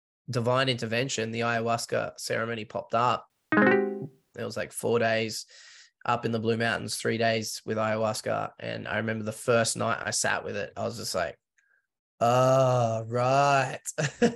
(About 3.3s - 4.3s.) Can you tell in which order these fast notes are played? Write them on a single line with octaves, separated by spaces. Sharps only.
D#4 G#3 C4 F#4 G4